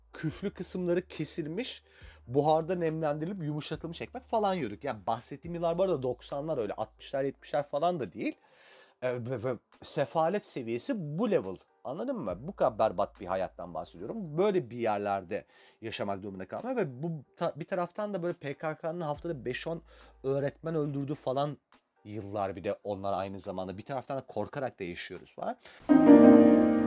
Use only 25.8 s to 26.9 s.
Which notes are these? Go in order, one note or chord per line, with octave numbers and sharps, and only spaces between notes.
C4 D#4
A#3 D4
C4 D#4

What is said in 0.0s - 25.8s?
küflü kısımları kesilmiş, buharda nemlendirilip yumuşatılmış ekmek falan yiyorduk. Yani bahsettiğim yıllar bu arada 90'lar öyle 60'lar 70'ler falan da değil. Ee, sefalet seviyesi bu level. Anladın mı? Bu kadar berbat bir hayattan bahsediyorum. Böyle bir yerlerde yaşamak durumunda kalma ve bu ta, bir taraftan da böyle PKK'nın haftada 5-10 öğretmen öldürdüğü falan yıllar bir de onlar aynı zamanda bir taraftan da korkarak da yaşıyoruz falan.